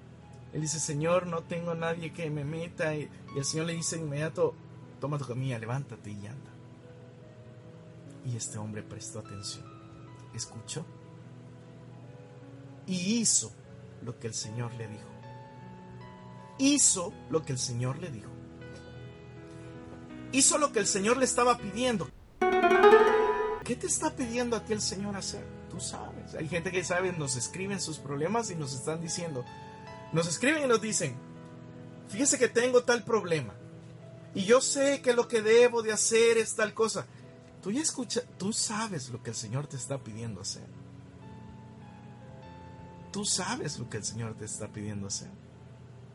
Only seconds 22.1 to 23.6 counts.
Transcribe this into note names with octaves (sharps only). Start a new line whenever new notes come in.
F#4
F#4
F4
F#4
G4
G#4
A4
A#4
B4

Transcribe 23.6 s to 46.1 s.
¿Qué te está pidiendo a ti el Señor hacer? Tú sabes. Hay gente que sabe, nos escriben sus problemas y nos están diciendo, nos escriben y nos dicen, fíjese que tengo tal problema. Y yo sé que lo que debo de hacer es tal cosa. Tú ya escucha, tú sabes lo que el Señor te está pidiendo hacer tú sabes lo que el Señor te está pidiendo hacer,